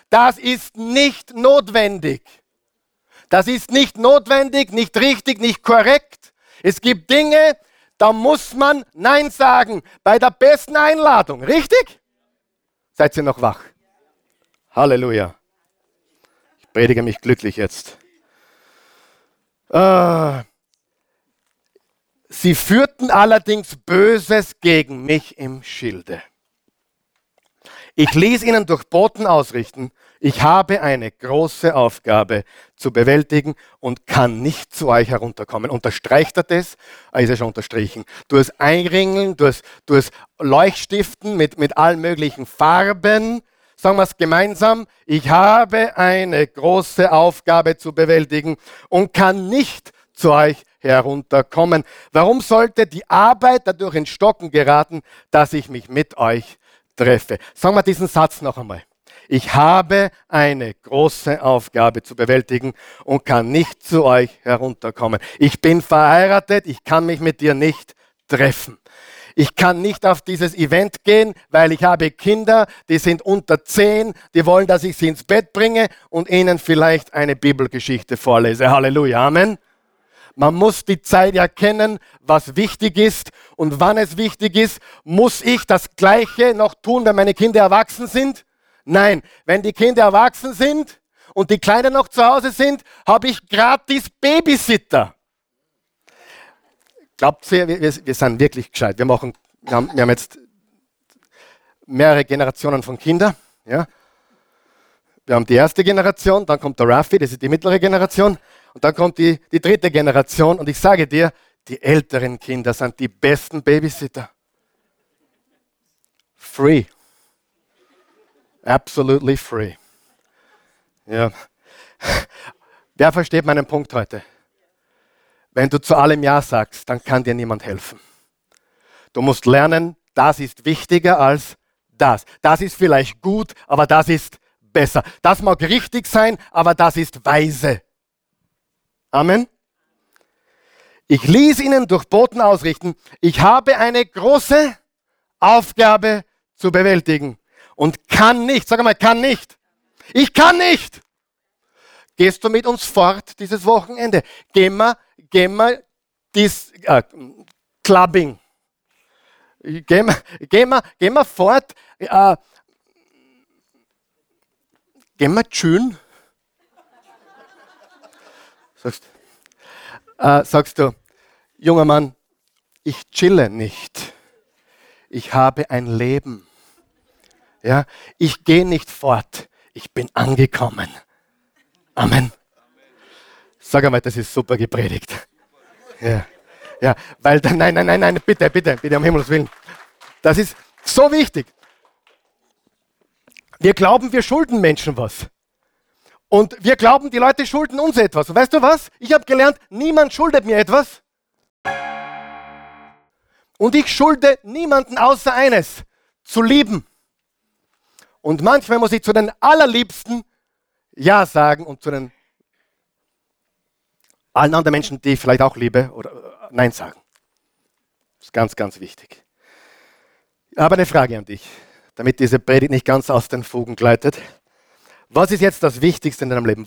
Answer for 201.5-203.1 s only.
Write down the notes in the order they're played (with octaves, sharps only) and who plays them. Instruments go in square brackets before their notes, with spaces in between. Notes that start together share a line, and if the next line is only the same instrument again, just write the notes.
[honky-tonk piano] D2 C#5 F5 G5 G#5 G#6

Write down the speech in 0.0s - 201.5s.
Das ist nicht notwendig. Das ist nicht notwendig, nicht richtig, nicht korrekt. Es gibt Dinge, da muss man Nein sagen. Bei der besten Einladung. Richtig? Seid ihr noch wach? Halleluja. Ich predige mich glücklich jetzt. Äh, sie führten allerdings Böses gegen mich im Schilde. Ich ließ ihnen durch Boten ausrichten, ich habe eine große Aufgabe zu bewältigen und kann nicht zu euch herunterkommen. Unterstreicht er das? Ah, ist er schon unterstrichen. Du es einringeln, du es, du es Leuchtstiften mit, mit allen möglichen Farben. Sagen wir es gemeinsam. Ich habe eine große Aufgabe zu bewältigen und kann nicht zu euch herunterkommen. Warum sollte die Arbeit dadurch in Stocken geraten, dass ich mich mit euch treffe. Sagen wir diesen Satz noch einmal. Ich habe eine große Aufgabe zu bewältigen und kann nicht zu euch herunterkommen. Ich bin verheiratet, ich kann mich mit dir nicht treffen. Ich kann nicht auf dieses Event gehen, weil ich habe Kinder, die sind unter zehn, die wollen, dass ich sie ins Bett bringe und ihnen vielleicht eine Bibelgeschichte vorlese. Halleluja, Amen. Man muss die Zeit erkennen, was wichtig ist und wann es wichtig ist. Muss ich das Gleiche noch tun, wenn meine Kinder erwachsen sind? Nein, wenn die Kinder erwachsen sind und die Kleinen noch zu Hause sind, habe ich gratis Babysitter. Glaubt ihr, wir, wir, sind wirklich gescheit. Wir, machen, wir, haben, wir haben jetzt mehrere Generationen von Kindern. Ja? Wir haben die erste Generation, dann kommt der Raffi, das ist die mittlere Generation. Und dann kommt die, die dritte Generation und ich sage dir, die älteren Kinder sind die besten Babysitter. Free. Absolutely free. Ja. Wer versteht meinen Punkt heute? Wenn du zu allem Ja sagst, dann kann dir niemand helfen. Du musst lernen, das ist wichtiger als das. Das ist vielleicht gut, aber das ist besser. Das mag richtig sein, aber das ist weise. Amen. Ich ließ ihnen durch Boten ausrichten, ich habe eine große Aufgabe zu bewältigen und kann nicht, sag mal, kann nicht. Ich kann nicht. Gehst du mit uns fort dieses Wochenende? Gehen wir, gehen wir dies, äh, Clubbing. Gehen wir, gehen wir, gehen wir fort. Äh, gehen wir schön. Sagst, äh, sagst du, junger Mann, ich chille nicht. Ich habe ein Leben. Ja, ich gehe nicht fort. Ich bin angekommen. Amen. Sag einmal, das ist super gepredigt. Ja, ja, weil dann, nein, nein, nein, nein, bitte, bitte, bitte, um Himmels Willen. Das ist so wichtig. Wir glauben, wir schulden Menschen was. Und wir glauben, die Leute schulden uns etwas. Und weißt du was? Ich habe gelernt, niemand schuldet mir etwas.